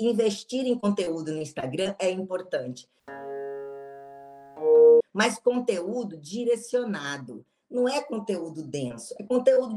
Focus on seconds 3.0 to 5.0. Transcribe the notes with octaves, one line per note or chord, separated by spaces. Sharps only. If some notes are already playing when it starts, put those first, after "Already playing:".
C#3
D#3
A#3